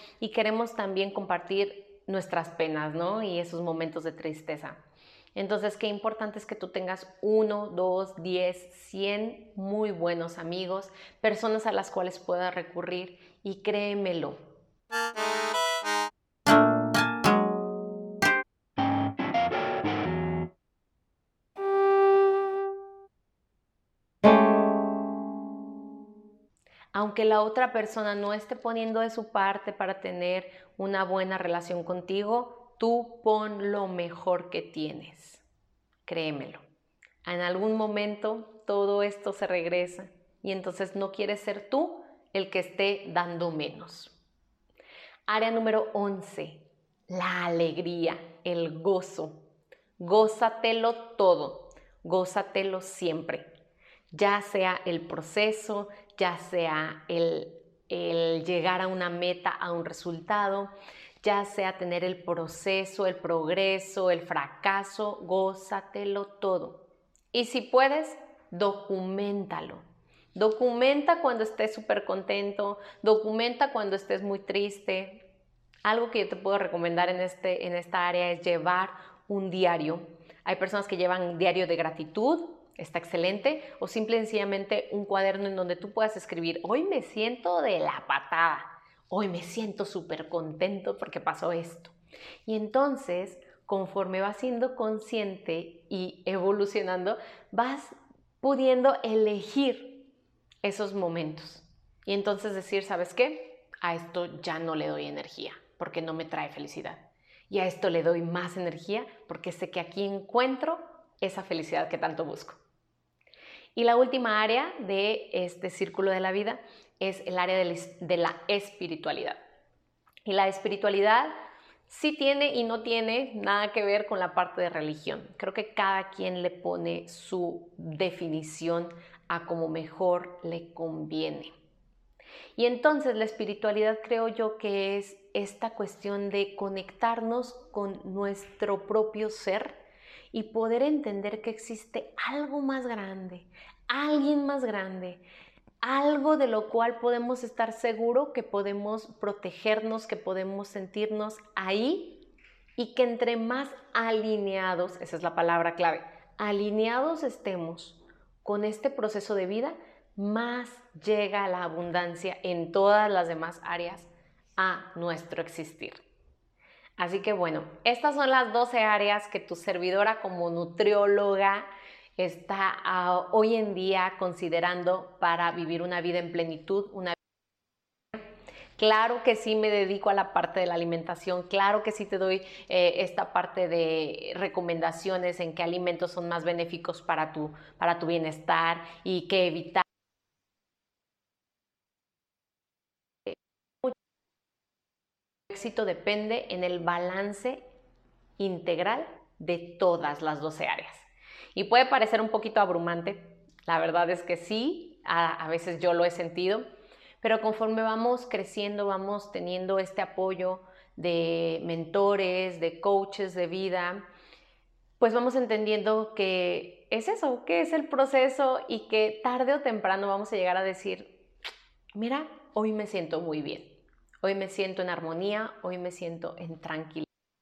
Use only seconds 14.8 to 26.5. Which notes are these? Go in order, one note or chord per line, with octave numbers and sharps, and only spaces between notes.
A#3 A5
G#3 A3 D#4
B4 E5
G#3 D#4
A#2 A3 A#3 D4
A#3 G#5 A5
F#3 G#3
G4 C5
G#2 C#4 G5
F#3 C4 D4 E4
F2 C4 A#4 F5
F#4 A4 A#4 C#5 D5 G5
G#2 D#4 A4 A#4 C5 F#5
E2 F#3
G4
G#3 A3 C#4 G4